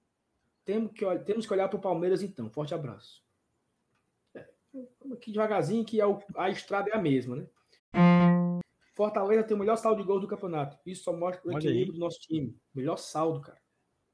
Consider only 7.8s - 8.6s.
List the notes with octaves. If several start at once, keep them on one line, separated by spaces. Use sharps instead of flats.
F3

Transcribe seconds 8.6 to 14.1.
Fortaleza tem o melhor saldo de gols do campeonato. Isso só mostra o equilíbrio do nosso time. Melhor saldo, cara.